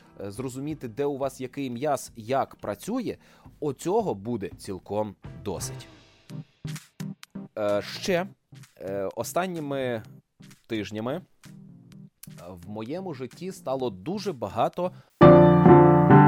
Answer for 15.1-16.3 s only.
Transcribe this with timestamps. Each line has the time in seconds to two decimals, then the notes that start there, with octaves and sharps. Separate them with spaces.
15.21 F2 D3 F3 D5
15.66 F2 D3 F3
16.10 D3 G3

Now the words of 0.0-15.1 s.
е, зрозуміти, де у вас який м'яз як працює, оцього буде цілком досить. Е, ще е, останніми тижнями в моєму житті стало дуже багато